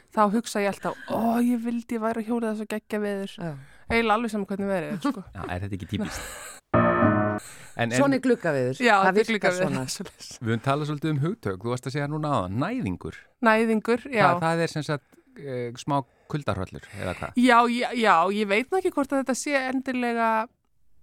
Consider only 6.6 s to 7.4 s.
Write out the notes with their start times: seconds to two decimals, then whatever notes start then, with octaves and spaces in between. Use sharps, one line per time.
6.74 A#1
7.02 G#2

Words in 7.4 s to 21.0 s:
Svona er gluggaviður. Já, það þetta er virkar svona. veður. við höfum talað svolítið um hugtök, þú varst að segja núna aðan, næðingur. Næðingur, já. Það, það er sem sagt uh, smá kuldarhöllur, eða hvað? Já, já, já, ég veit nú ekki hvort að þetta sé endilega